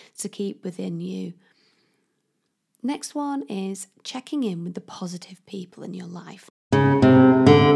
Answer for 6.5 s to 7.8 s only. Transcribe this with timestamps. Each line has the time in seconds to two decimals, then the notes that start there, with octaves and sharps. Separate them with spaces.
6.72 C#3
7.02 C3
7.47 D3